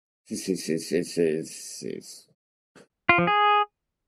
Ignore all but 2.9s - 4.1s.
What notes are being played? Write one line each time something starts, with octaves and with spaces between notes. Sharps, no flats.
F4
F3
G#4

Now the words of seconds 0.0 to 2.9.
C'est